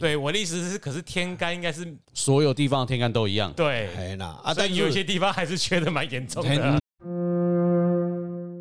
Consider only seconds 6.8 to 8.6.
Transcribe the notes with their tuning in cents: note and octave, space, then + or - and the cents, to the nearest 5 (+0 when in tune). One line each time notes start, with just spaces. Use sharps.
F3 +0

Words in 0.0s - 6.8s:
对，我的意思是，可是天干应该是所有地方的天干都一样。对，啊，但有些地方还是缺的蛮严重的。